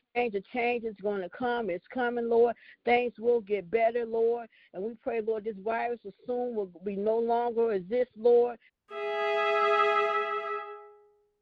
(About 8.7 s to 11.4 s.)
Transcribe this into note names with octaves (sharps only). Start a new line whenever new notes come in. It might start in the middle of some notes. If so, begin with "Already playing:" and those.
G#4 E5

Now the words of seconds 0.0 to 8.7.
change. A change is going to come. It's coming, Lord. Things will get better, Lord. And we pray, Lord, this virus will soon will be no longer exist, Lord.